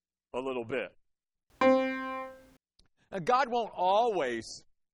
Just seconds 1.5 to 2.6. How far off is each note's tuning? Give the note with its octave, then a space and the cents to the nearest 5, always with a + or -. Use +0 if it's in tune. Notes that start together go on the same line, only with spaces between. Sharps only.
C4 +5